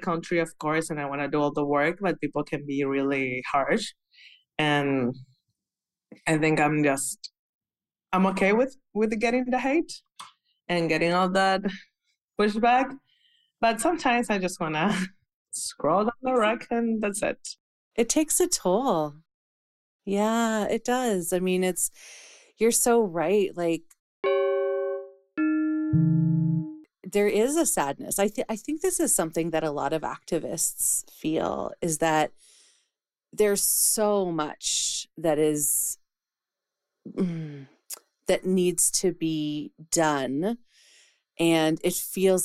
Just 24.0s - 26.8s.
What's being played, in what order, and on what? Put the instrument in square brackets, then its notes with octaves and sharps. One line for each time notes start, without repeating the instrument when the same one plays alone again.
[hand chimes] G4 C#5
D#4
[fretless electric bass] C#3 E3